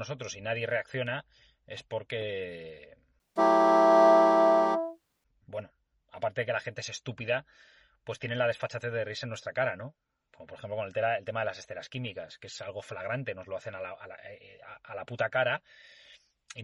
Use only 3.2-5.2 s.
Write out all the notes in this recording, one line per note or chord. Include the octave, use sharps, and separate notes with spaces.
F#3 A3 E4 G4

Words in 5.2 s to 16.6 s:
bueno, aparte de que la gente es estúpida, pues tienen la desfachatez de reírse en nuestra cara, ¿no? Como por ejemplo con el, tema de las esteras químicas, que es algo flagrante, nos lo hacen a la, a la, a la puta cara, y